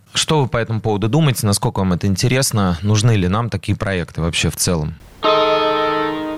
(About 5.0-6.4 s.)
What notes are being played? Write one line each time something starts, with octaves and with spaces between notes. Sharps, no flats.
G#3 D#4 A4 A#4 D#5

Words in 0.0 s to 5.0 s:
Что вы по этому поводу думаете? Насколько вам это интересно? Нужны ли нам такие проекты вообще в целом?